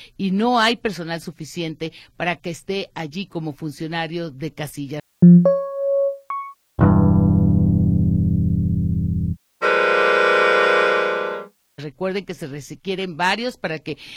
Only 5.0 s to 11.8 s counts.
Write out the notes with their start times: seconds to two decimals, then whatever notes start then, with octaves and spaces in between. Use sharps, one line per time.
5.22 F3
5.45 C#5
6.30 C#6
6.79 E1 E2 G2
9.62 F3 G3 G#3 A#3 B4